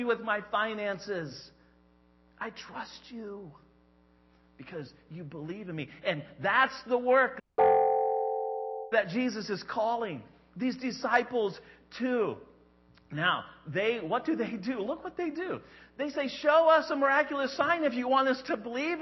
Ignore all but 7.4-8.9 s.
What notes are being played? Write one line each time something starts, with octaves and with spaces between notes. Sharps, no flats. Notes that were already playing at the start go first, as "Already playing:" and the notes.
A4 C5 F#5 G5 A5